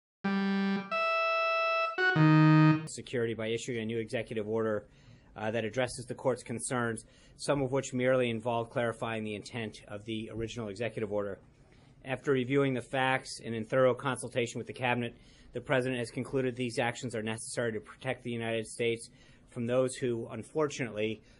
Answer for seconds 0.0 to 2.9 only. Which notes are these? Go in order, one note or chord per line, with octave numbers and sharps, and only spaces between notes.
G3
E5
F#4
D#3